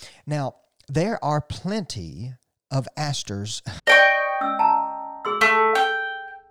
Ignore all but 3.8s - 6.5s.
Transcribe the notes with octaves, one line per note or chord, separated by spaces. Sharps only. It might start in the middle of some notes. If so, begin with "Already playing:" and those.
C5 D5 D#5 G5 C#6 D6
C#4 E6
A5 A#5
G#4 C6 E6
A3
G5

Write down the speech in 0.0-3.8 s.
Now, there are plenty of asters